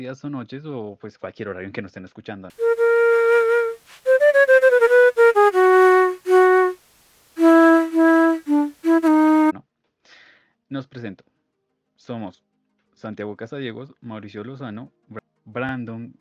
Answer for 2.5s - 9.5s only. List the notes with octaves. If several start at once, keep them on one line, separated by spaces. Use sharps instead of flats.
A#4
A#4
C5
D5
C#5
C5
C5
B4
A#4
B4
A#4
G#4
F#4
F#4
E4
E4
D4
E4
E4
D#4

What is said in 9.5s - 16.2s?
¿no? Nos presento. Somos Santiago Casadiegos, Mauricio Lozano, Brandon